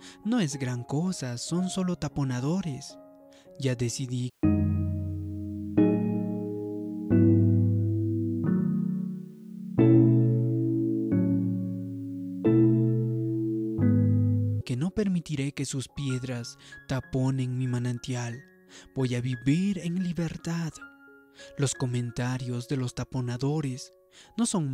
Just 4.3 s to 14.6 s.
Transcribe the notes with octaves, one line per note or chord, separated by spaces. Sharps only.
F#2 D#3 G#3 D#4
A2 F#3 A3 D#4 G#4
G#2 F#3 B3 E4
D#3 F#3 A3
B2 A3 C#4 E4 A4
A2 F#3 C#4
B2 A3 E4 A4
G#2 D#3 G#3 B3